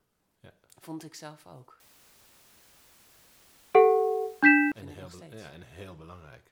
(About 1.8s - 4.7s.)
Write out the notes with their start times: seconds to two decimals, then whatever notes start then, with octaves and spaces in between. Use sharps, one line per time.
3.75 G4 A4 F#5
4.43 D4 G6 B6 E7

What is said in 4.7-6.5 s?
En heel, ja, en heel belangrijk.